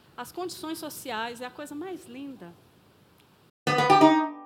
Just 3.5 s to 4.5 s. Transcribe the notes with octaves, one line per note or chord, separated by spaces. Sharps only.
B3
B3
G4
D#4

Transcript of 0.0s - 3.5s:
As condições sociais é a coisa mais linda.